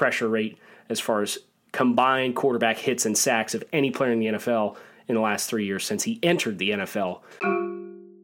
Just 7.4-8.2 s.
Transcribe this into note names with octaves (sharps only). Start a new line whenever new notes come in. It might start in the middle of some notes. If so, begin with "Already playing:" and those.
G3 F4 G4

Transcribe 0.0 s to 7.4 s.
pressure rate as far as combined quarterback hits and sacks of any player in the NFL in the last three years since he entered the NFL